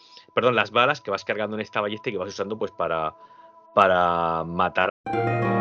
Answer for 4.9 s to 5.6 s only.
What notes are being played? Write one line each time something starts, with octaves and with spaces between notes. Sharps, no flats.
G5
A#2 F5
D#5
G3 C#4 D#5